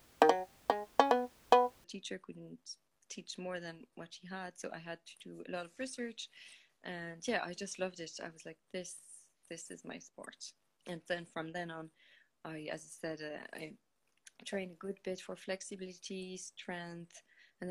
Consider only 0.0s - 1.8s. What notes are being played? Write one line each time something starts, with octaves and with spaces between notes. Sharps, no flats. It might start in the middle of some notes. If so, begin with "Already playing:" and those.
D#3
F#3
G#3
C#4
B3
B3